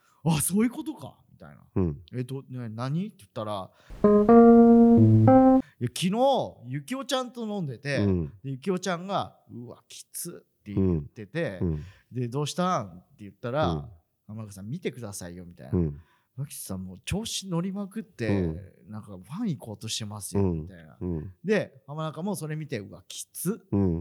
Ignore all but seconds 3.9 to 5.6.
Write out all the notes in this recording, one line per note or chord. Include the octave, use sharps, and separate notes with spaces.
G#3
A#3
A2
C4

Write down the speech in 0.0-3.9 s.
「あそういうことか」みたいな。うん「えっと、ね、何?」って言ったら